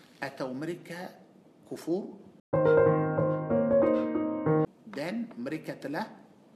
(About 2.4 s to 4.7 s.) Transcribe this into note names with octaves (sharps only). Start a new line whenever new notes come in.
D#3 C5
A#4
C5
D#3
D#3 C5
A#3 C#5
C#5
D#4 C5
D#4
D#3 A#4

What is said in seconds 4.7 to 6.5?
dan mereka telah